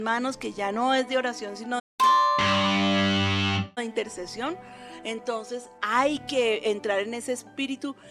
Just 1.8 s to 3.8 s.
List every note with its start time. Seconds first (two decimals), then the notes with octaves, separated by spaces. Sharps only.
2.00 D5 C6
2.39 G2 G3